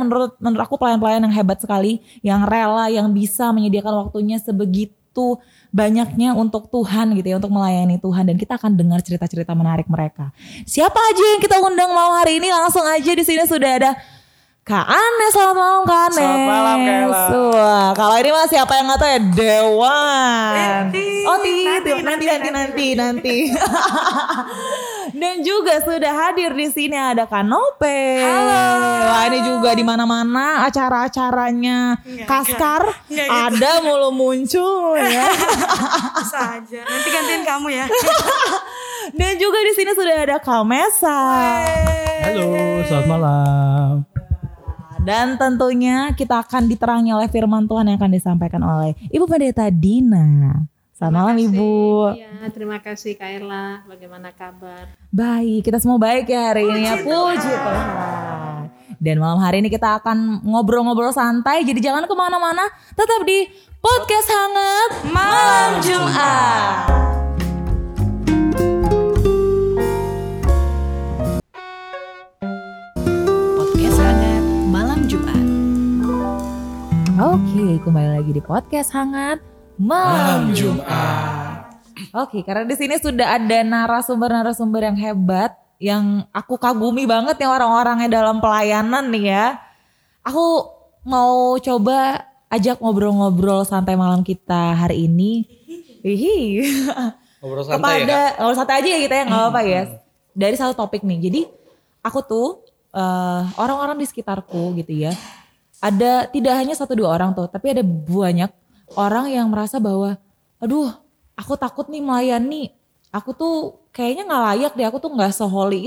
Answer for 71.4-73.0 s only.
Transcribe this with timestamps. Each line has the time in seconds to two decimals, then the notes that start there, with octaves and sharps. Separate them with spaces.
71.55 F#4
71.93 C#5
72.42 G3 F5